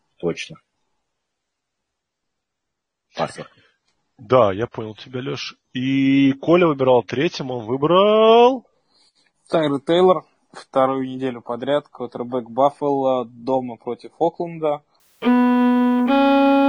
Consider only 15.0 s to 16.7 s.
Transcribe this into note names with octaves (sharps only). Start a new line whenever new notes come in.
B3
C#4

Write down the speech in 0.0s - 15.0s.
точно. Пассер. Да, я понял тебя, Леш. И Коля выбирал третьим, он выбрал... Тайры Тейлор. Вторую неделю подряд. Квотербек Баффало дома против Окленда.